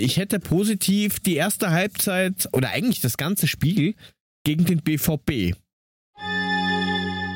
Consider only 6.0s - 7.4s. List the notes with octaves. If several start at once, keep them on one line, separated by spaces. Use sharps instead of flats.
F#2 G#4 A6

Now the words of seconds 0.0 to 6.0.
Ich hätte positiv die erste Halbzeit oder eigentlich das ganze Spiel gegen den BVB